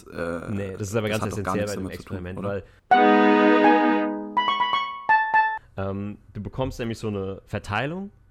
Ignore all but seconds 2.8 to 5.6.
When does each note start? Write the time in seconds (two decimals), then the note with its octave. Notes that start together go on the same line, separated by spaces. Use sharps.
2.91 G#3 B3 D#4 F#5
3.64 G#5
4.37 B5
4.48 C#6
4.60 B5
4.73 C#6
5.09 A5
5.34 A5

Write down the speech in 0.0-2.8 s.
Äh, nee, das ist aber ganz essentiell bei dem Experiment, tun, weil